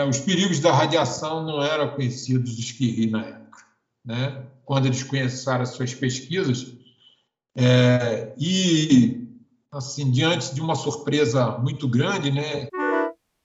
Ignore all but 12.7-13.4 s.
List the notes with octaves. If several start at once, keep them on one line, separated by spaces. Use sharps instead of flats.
D4 E4 F#4 A#4 B4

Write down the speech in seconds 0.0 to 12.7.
Os perigos da radiação não eram conhecidos dos que na época, né? Quando eles começaram as suas pesquisas, é, e assim diante de uma surpresa muito grande, né?